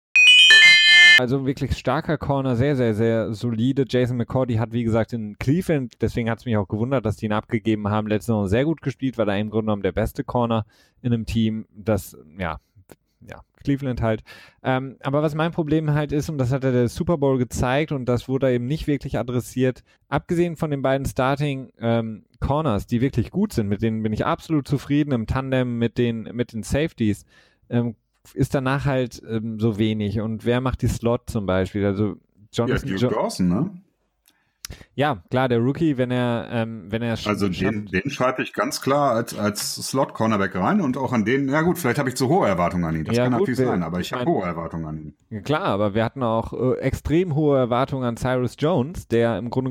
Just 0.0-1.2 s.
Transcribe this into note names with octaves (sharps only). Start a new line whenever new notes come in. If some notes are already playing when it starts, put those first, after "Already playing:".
D#7
F#7
G7
A6
C7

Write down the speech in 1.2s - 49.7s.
Also wirklich starker Corner, sehr, sehr, sehr solide. Jason McCordy hat, wie gesagt, in Cleveland, deswegen hat es mich auch gewundert, dass die ihn abgegeben haben, letzte Saison sehr gut gespielt, weil er im Grunde genommen der beste Corner in einem Team, das, ja, ja, Cleveland halt. Ähm, aber was mein Problem halt ist, und das hat er der Super Bowl gezeigt und das wurde eben nicht wirklich adressiert, abgesehen von den beiden Starting ähm, Corners, die wirklich gut sind, mit denen bin ich absolut zufrieden im Tandem mit den, mit den Safeties, ähm, ist danach halt ähm, so wenig. Und wer macht die Slot zum Beispiel? Also Jonathan ja, Duke Dawson, ne? Ja, klar, der Rookie, wenn er, ähm, wenn er Also den, den schreibe ich ganz klar als, als Slot-Cornerback rein und auch an den, ja gut, vielleicht habe ich zu hohe Erwartungen an ihn. Das ja, kann gut, natürlich sein, aber ich habe hohe Erwartungen an ihn. Klar, aber wir hatten auch äh, extrem hohe Erwartungen an Cyrus Jones, der im Grunde